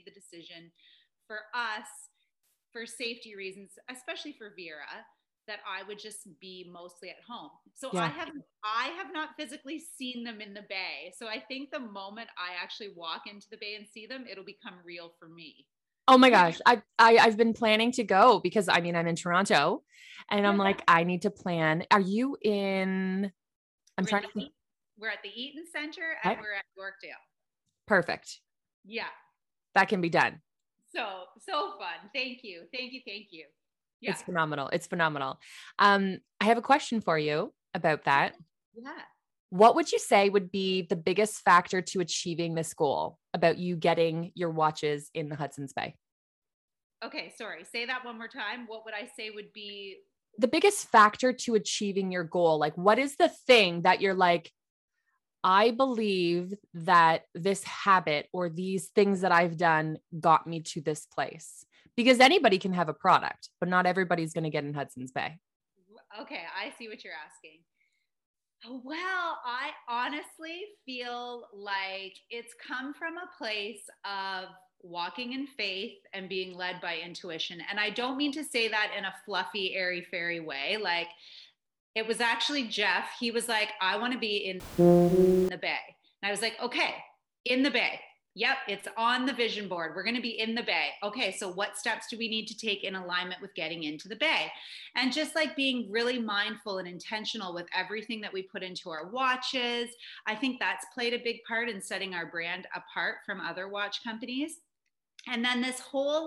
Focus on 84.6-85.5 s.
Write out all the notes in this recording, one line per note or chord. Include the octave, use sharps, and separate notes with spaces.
F3
F#3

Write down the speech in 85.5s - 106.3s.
the bay. And I was like, okay, in the bay. Yep, it's on the vision board. We're going to be in the bay. Okay, so what steps do we need to take in alignment with getting into the bay? And just like being really mindful and intentional with everything that we put into our watches, I think that's played a big part in setting our brand apart from other watch companies. And then this whole